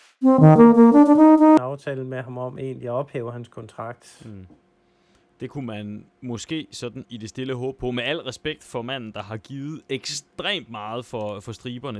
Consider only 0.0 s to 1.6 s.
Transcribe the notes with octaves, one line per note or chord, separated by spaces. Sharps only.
C4
D#3
A#3
A#3
D4
D4
D#4
D#4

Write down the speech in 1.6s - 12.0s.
aftale med ham om egentlig at ophæve hans kontrakt. Mm. Det kunne man måske sådan i det stille håb på, med al respekt for manden, der har givet ekstremt meget for, for striberne.